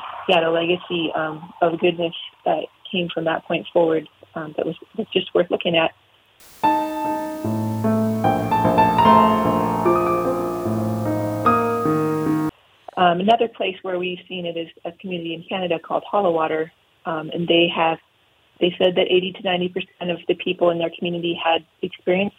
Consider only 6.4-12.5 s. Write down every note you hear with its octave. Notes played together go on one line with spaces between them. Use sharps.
D#4 A5
D#4
A2
A3
A#1 G5
A5
A#1
A5
A#5
A3 C6
A#1
F3 D6
D#6
D6
C4
A2
D#4
A#3 D#6
D#3
D#3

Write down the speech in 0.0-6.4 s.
he had a legacy um, of goodness that came from that point forward um, that was that's just worth looking at.